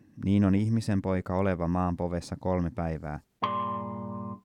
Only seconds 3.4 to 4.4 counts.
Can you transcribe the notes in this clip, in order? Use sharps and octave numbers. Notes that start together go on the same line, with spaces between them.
G2 A#2 G#4 D5 C6